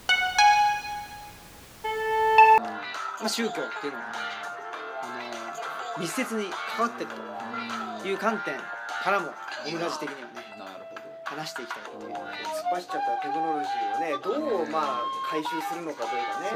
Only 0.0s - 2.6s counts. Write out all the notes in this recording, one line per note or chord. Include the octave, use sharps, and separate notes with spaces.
F#5
G#5
A4
A5